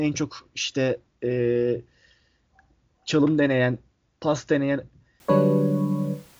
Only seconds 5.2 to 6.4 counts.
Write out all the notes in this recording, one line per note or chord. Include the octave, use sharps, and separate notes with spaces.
D3 F#3 G3 D4 B4 C#5